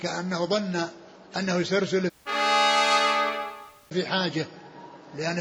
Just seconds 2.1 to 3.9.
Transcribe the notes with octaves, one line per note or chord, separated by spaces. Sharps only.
A3 D4 G#4